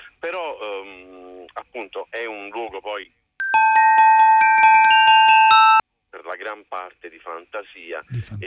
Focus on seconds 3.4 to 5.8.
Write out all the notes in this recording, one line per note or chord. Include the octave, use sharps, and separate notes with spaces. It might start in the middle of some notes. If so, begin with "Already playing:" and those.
Already playing: G6
A5
A5 A#6
A5
A5
G6 D7
D7
A5
D7
G6
F7
A5 F7
A5 E7
E6 E7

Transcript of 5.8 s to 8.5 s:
per la gran parte di fantasia, di fantasia.